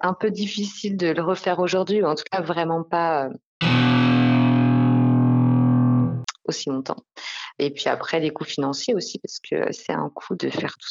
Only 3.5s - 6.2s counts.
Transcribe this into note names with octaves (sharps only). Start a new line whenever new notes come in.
B2 E3